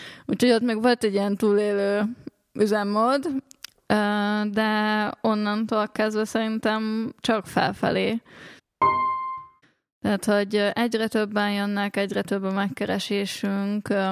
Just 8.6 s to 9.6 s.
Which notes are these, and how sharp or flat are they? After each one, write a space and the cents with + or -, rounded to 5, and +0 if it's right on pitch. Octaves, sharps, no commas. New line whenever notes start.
C6 +0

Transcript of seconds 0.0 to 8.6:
úgyhogy ott még volt egy ilyen túlélő üzemmód, de onnantól kezdve szerintem csak felfelé.